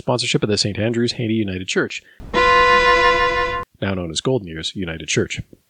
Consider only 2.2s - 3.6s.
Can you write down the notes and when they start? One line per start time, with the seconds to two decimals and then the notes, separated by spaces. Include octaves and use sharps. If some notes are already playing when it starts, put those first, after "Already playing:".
2.35 F4 B4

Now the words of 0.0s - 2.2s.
sponsorship of the St. Andrews Haney United Church,